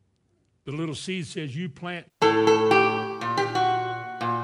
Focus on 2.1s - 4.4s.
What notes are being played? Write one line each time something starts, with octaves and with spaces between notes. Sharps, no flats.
A2 A4
A4
G4
A#2
G4
F#4
A#2